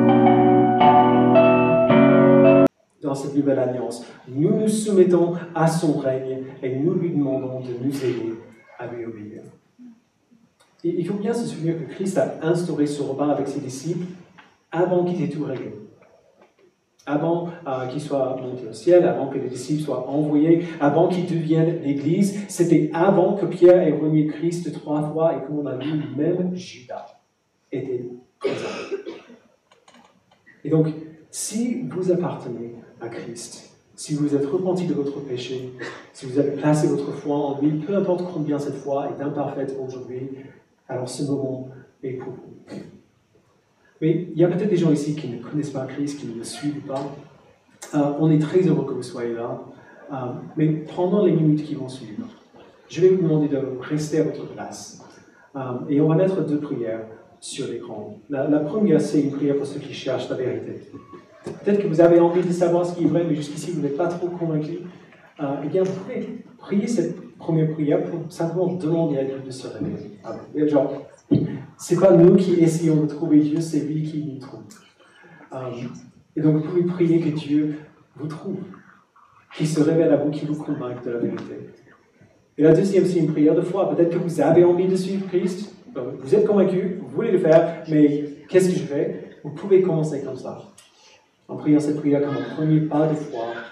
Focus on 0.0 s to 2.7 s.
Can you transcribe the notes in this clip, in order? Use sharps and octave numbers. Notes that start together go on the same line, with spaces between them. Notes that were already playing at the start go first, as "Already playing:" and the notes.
Already playing: B2 F#3 A#3 D4
G5
F#5
E2 B2 G3 B3 D4 F#5
E5
C#3 F#3 A#3 C#4 D5
E5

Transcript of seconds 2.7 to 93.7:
dans cette nouvelle alliance. Nous nous soumettons à son règne et nous lui demandons de nous aider à lui obéir. Et il faut bien se souvenir que Christ a instauré ce repas avec ses disciples avant qu'il ait tout réglé avant euh, qu'il soit monté au ciel, avant que les disciples soient envoyés, avant qu'ils deviennent l'Église. C'était avant que Pierre ait renié Christ trois fois et comme on a vu, même Judas était présent. Et donc, si vous appartenez à Christ, si vous êtes repenti de votre péché, si vous avez placé votre foi en lui, peu importe combien cette foi est imparfaite aujourd'hui, alors ce moment est pour vous. Mais il y a peut-être des gens ici qui ne connaissent pas Christ, qui ne le suivent pas. Euh, on est très heureux que vous soyez là. Euh, mais pendant les minutes qui vont suivre, je vais vous demander de rester à votre place. Euh, et on va mettre deux prières sur l'écran. La, première, c'est une prière pour ceux qui cherchent la vérité. Peut-être que vous avez envie de savoir ce qui est vrai, mais jusqu'ici, vous n'êtes pas trop convaincu. eh bien, vous pouvez prier cette première prière pour simplement demander à Dieu de se révéler. Genre, c'est pas nous qui essayons de trouver Dieu, c'est lui qui nous trouve. Euh, et donc vous pouvez prier que Dieu vous trouve, qu'il se révèle à vous, qu'il vous convainque de la vérité. Et la deuxième, c'est une prière de foi. Peut-être que vous avez envie de suivre Christ, vous êtes convaincu, vous voulez le faire, mais qu'est-ce que je fais? Vous pouvez commencer comme ça, en priant cette prière comme un premier pas de foi